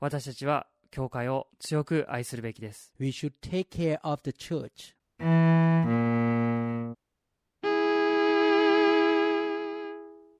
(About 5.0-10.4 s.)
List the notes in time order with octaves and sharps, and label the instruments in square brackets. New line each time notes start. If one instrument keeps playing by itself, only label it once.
[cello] E3
A#2
[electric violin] E4 G#4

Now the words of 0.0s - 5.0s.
私たちは教会を強く愛するべきです。We should take care of the church.